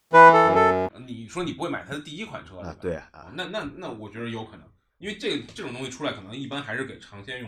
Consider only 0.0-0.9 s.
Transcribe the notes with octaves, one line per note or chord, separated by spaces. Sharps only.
E3 B4
A4
F#2
A4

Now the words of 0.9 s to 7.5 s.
呃你说你不会买它的第一款车啊对啊啊那那那我觉得有可能，因为这这种东西出来，可能一般还是给尝鲜用。